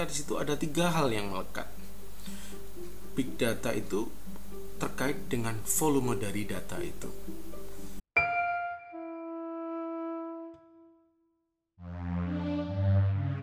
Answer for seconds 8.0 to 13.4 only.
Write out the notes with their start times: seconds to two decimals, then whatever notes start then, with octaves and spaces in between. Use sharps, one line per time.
8.17 F5 D7
8.94 E4
11.77 F2
12.22 D4
12.65 G2
13.12 C#3